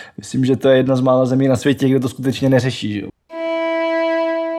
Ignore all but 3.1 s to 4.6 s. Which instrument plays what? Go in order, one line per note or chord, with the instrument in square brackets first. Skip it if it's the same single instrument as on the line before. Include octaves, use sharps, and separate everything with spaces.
[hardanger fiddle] E4